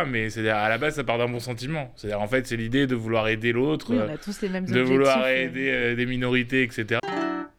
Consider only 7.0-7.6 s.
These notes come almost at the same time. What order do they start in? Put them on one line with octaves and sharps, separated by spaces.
G4 F#3 D4 E4 F#4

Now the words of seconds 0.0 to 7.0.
Mais c'est-à-dire à la base, ça part d'un bon sentiment. C'est-à-dire en fait, c'est l'idée de vouloir aider l'autre, de vouloir aider des minorités, etc.